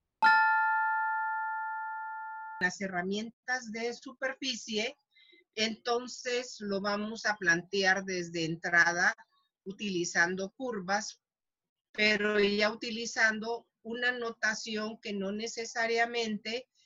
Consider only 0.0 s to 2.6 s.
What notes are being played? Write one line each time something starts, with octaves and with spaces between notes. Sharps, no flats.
A5 F6 A6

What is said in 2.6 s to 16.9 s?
las herramientas de superficie entonces lo vamos a plantear desde entrada utilizando curvas, pero ya utilizando una notación que no necesariamente